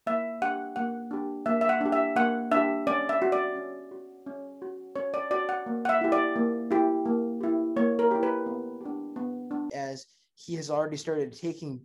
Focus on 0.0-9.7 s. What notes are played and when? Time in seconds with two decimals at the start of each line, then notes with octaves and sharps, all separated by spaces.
0.07 A#3 E5
0.42 D4 G4 F#5
0.76 A#3 F#5
1.11 D4 G4
1.46 A#3 E5
1.61 E5
1.69 F#5
1.81 D4 G4
1.92 E5
2.16 A#3 F#5
2.52 D4 G4 E5
2.87 C#4 D5
3.09 E5
3.22 F#4
3.32 D5
3.56 C#4
3.91 F#4
4.27 C#4
4.62 F#4
4.96 C#4 C#5
5.14 D5
5.31 F#4 D5
5.49 F#5
5.66 A#3
5.85 F#5
5.89 E5
6.01 E4 G4
6.12 D5
6.36 A#3
6.71 E4 G4
7.06 A#3
7.41 E4 G4
7.77 A#3 C#5
7.99 A#4
8.11 E4 G4
8.23 B4
8.46 B3
8.81 D4 G4
9.16 B3
9.51 D4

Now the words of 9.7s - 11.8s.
as he has already started taking